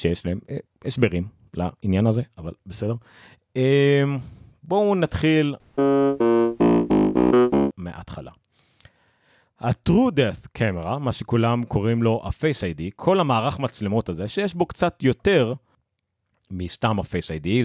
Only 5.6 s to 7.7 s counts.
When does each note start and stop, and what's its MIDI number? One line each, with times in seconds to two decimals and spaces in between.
5.77 6.10 49
6.20 6.47 46
6.60 6.80 34
6.89 7.07 32
7.15 7.27 35
7.32 7.44 47
7.52 7.65 37